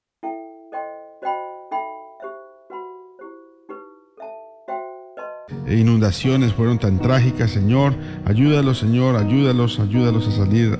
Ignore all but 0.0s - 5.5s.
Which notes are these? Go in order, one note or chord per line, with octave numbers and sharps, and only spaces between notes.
E4 A4 E5 G5
A4 C5 D#5 G5 C6
F#4 C5 D#5 G5 B5
D#4 A4 E5 G5 B5
G4 C5 E5
F#4 B4 F#5 B5
E4 G4 C5
D#4 G4 B4
A4 E5 A5
F#4 C5 E5 G5 C6
B4 D#5 A5 C6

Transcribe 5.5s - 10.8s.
inundaciones fueron tan trágicas, Señor. Ayúdalos, Señor, ayúdalos, ayúdalos a salir